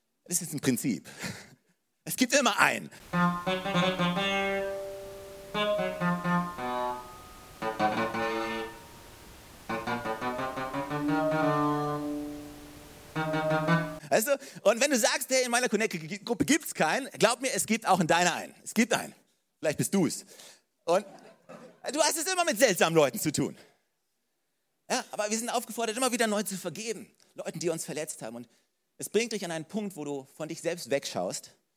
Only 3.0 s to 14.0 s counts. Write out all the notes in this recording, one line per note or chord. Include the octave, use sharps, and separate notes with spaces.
F3
F#3
G3
F3
F#3
F3
G3
G#3
F#3
F3
F3
B2
A2
G#2
A#2
A2
A2
A2
A#2
A2
B2
C3
C3
C#3
D3
D#3
D#3
D3
D#3
D#3
D#3
E3